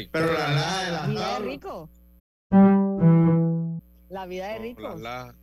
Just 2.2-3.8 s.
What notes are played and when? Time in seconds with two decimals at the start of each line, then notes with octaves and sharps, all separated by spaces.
2.52 G3
2.99 E3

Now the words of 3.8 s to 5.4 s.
La vida de No, rico.